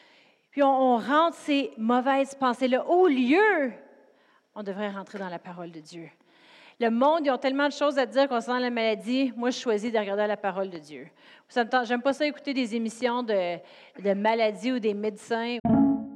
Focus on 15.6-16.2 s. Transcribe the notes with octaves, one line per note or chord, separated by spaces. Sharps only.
A3 A#3 C#4